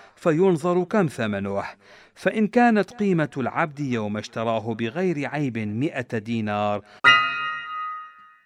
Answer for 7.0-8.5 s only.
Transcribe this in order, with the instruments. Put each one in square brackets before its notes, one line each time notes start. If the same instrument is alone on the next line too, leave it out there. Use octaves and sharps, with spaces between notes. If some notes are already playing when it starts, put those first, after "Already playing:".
[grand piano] D#6 F6 A#6 B6 D#7 F7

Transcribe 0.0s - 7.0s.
فينظر كم ثمنه. فإن كانت قيمة العبد يوم اشتراه بغير عيب مئة دينار